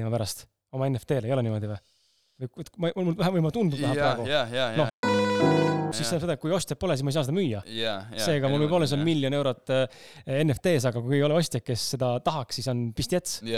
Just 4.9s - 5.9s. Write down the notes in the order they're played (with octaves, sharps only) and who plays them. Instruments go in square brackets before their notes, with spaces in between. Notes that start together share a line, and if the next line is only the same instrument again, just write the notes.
[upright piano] G#2 [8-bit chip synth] B4
[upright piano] D#3 F#3 C#4 E4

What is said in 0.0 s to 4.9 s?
olema pärast oma NFT-le, ei ole niimoodi või? Või ma, mul vähe, või ma tundub vähe praegu. noh,